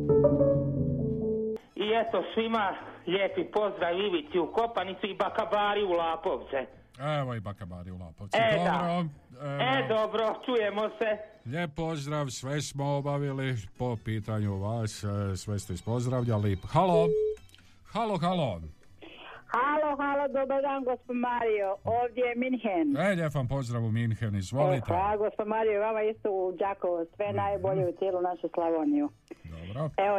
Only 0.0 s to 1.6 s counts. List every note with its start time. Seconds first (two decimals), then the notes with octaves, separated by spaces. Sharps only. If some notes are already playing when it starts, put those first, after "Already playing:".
Already playing: D2
0.08 F#1 A4
0.24 D5
0.31 D3
0.39 C#5
0.54 F#1
0.76 E2
0.99 A3
1.21 A3